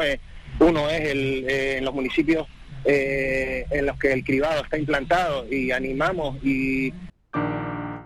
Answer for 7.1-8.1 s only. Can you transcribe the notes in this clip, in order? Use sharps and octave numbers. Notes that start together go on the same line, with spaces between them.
A#1 D#3 D4 D6 G6